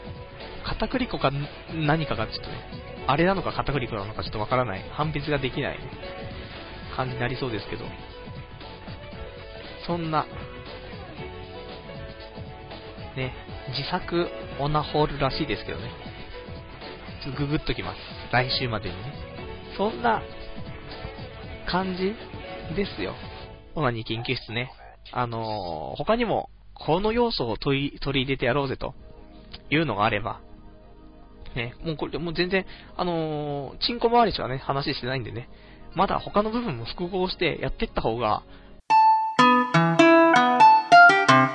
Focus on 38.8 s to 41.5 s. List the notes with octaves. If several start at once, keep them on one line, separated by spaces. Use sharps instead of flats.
A5
B3
E3
E4
B3
A5
F5
G4
C3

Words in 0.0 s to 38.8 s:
片栗粉か何かがちょっとね、あれなのか片栗粉なのかちょっとわからない、判別ができない、感じになりそうですけど、そんな、ね、自作オナホールらしいですけどね。ちょっとググっときます。来週までにね。そんな感じですよ。オナニー研究室ね。あのー、他にも、この要素を取り入れてやろうぜというのがあれば、ね、もうこれ、もう全然、あのー、チンコ周りしかね、話してないんでね、まだ他の部分も複合してやってった方が、